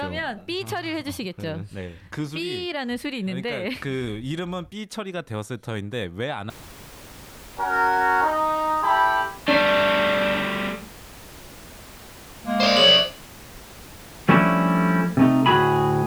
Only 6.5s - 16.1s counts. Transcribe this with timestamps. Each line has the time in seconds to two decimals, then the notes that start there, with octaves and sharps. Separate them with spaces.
7.60 C#4 F#4 A#4
8.23 D#4
8.83 E4 G4 A4 B5
9.48 G3 A3 D4
12.45 G#3 A#3
12.60 C5 D5
12.77 F3 G#4 C#5 F#7
14.29 F3 G3 A3 C#4 D4 E4
15.17 C3 A3 D#4
15.46 D2 A2 F#4 G#4 G#5 B5